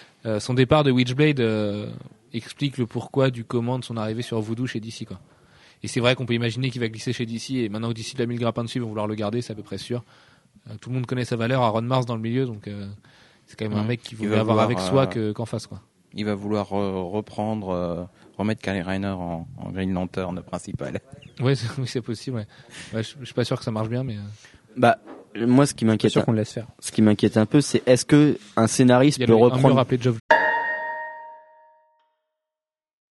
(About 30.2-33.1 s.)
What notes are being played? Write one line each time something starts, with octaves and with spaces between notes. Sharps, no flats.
D#5 A#5